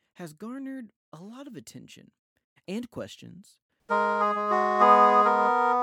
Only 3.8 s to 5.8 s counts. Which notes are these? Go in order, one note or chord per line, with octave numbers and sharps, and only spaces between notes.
G#3 A#4
G#4
G#3
F#4
B3 G#4
B3 A#4